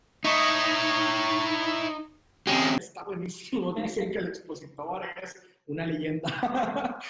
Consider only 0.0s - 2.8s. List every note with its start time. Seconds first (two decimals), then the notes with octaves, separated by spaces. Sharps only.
0.25 D#4 E4 C#5
2.47 F3 G#3 C4 C#4 G4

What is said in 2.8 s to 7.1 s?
está buenísimo. Dicen que el expositor es una leyenda.